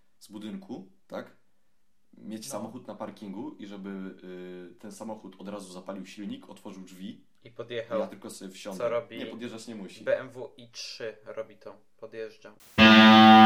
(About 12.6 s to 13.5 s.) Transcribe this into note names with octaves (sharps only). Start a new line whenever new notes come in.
A2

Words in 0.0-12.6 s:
z budynku, tak? Mieć no. samochód na parkingu i żeby yy, ten samochód od razu zapalił silnik, otworzył drzwi. I podjechał. Ja tylko sobie wsiądę. Co robi? Nie, podjeżdżać nie musi. BMW i3 robi to. Podjeżdża.